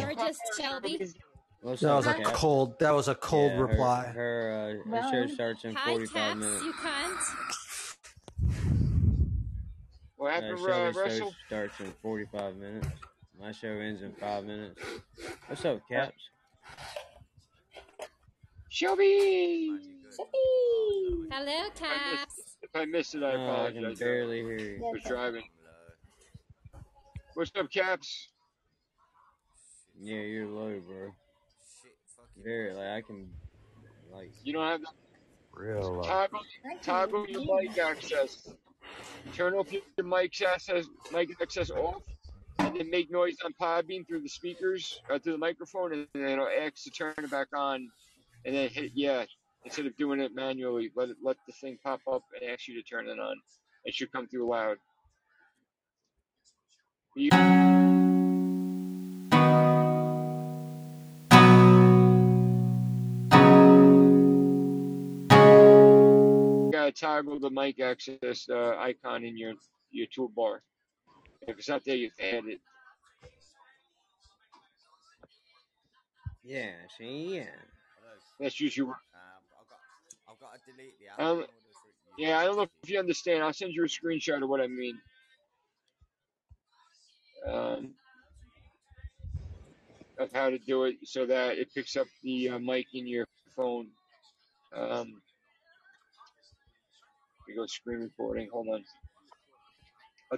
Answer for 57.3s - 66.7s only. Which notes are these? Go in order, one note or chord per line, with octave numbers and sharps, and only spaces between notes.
F#3 C#4 F#4
D#3 B3 F#4
B2 F#3 B3 F#4
C#3 F#3 B3 D#4 F#4
C#3 G#3 C#4 F#4